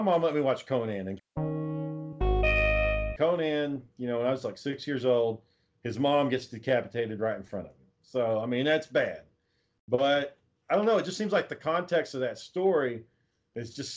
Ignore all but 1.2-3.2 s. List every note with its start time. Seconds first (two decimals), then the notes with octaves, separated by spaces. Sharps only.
1.37 D#3 C#4
2.21 G#1 F#4
2.43 D#5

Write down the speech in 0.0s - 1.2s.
mom let me watch Conan, and